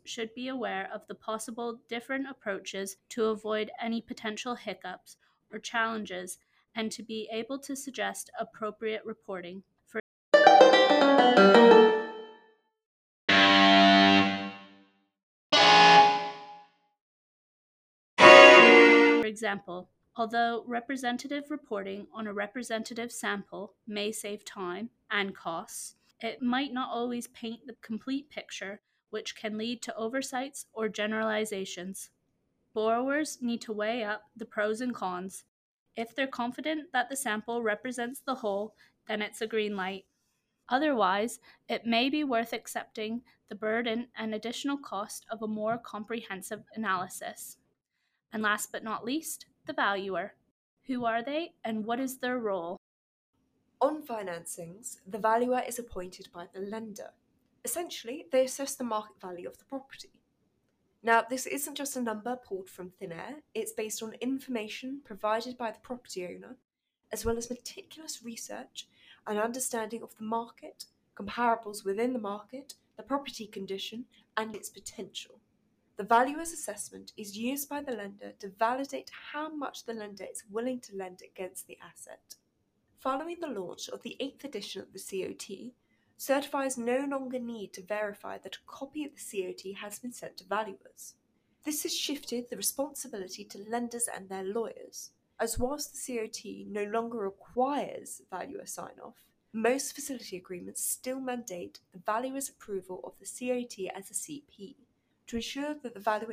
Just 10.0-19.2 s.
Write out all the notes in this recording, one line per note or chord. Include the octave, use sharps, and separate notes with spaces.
D5
G5
C5
G4
D4
C#4
B3
G3
A#3
A4
G2
D4 G#4
C#4 D#4 F4 F#4 B4 C#5
A#3 D4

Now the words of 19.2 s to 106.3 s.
example, Although representative reporting on a representative sample may save time and costs, it might not always paint the complete picture, which can lead to oversights or generalizations. Borrowers need to weigh up the pros and cons. If they're confident that the sample represents the whole, then it's a green light. Otherwise, it may be worth accepting the burden and additional cost of a more comprehensive analysis. And last but not least, the valuer. Who are they and what is their role? On financings, the valuer is appointed by the lender. Essentially, they assess the market value of the property. Now, this isn't just a number pulled from thin air, it's based on information provided by the property owner, as well as meticulous research and understanding of the market, comparables within the market, the property condition, and its potential. The valuer's assessment is used by the lender to validate how much the lender is willing to lend against the asset. Following the launch of the 8th edition of the COT, certifiers no longer need to verify that a copy of the COT has been sent to valuers. This has shifted the responsibility to lenders and their lawyers, as whilst the COT no longer requires valuer sign off, most facility agreements still mandate the valuer's approval of the COT as a CP to ensure that the valuer